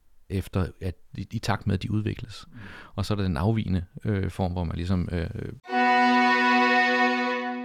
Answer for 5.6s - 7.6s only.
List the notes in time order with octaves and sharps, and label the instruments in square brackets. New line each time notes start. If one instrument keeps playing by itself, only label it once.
[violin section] B3 F#4